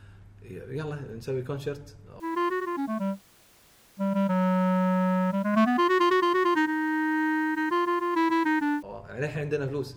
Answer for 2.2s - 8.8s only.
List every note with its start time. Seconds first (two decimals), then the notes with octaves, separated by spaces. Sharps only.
2.21 E4
2.36 F4
2.50 F#4
2.61 F#4
2.66 F4
2.77 C#4
2.88 A3
3.00 G3
3.99 G3
4.14 G3
4.29 F#3
5.33 G3
5.44 G#3
5.56 A3
5.66 B3
5.78 F4
5.89 F#4
6.00 F4
6.11 F#4
6.22 F4
6.34 F#4
6.45 F4
6.55 D#4
6.67 D#4
7.57 D#4
7.71 F4
7.87 F4
8.00 F4
8.16 E4
8.30 E4
8.45 D#4
8.61 D4